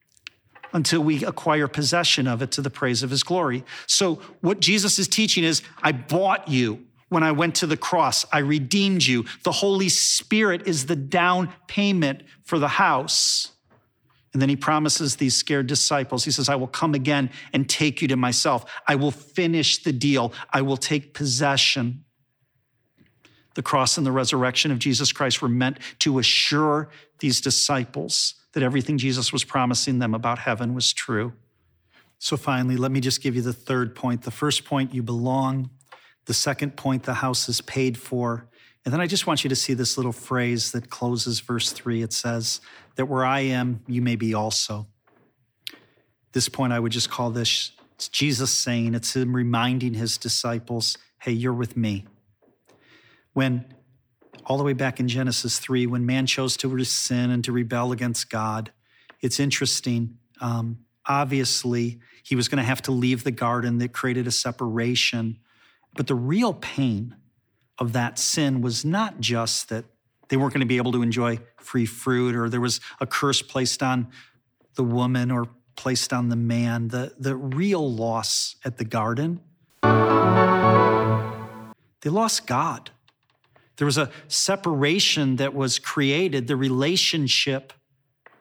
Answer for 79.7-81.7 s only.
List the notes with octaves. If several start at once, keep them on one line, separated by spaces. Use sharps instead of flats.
A2 D4 F#4
C#4 E4
F#3
A4 C#5
A2 C#5
B4